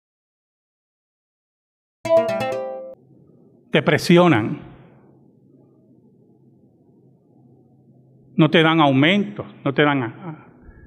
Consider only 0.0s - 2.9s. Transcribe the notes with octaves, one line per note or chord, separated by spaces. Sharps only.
E4
A#3
G3
C4
G4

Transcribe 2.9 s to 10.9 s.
Te presionan. No te dan aumentos, no te dan ah,